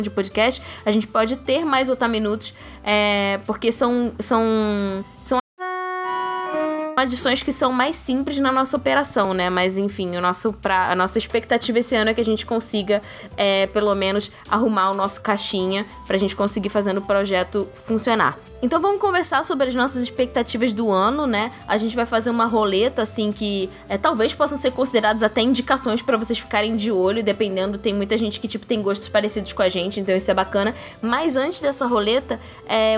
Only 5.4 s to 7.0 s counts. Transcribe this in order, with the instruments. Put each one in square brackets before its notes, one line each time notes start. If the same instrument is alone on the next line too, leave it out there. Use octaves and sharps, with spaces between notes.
[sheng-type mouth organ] F#4
[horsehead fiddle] B5
D#4 D#5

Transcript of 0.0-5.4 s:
de podcast, a gente pode ter mais Otaminutos, é, porque são, são, são